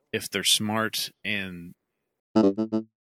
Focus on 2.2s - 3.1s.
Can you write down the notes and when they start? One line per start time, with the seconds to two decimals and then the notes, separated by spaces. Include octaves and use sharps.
2.36 A2
2.43 G2
2.58 A2
2.72 A2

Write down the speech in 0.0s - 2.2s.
if they're smart and